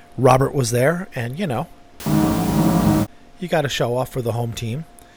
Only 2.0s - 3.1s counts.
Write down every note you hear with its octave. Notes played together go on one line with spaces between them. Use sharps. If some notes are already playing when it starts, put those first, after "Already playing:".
G#1 G#2
A1 A2
G#1 G#2
A1 A2
A1 A2
G#1 G#2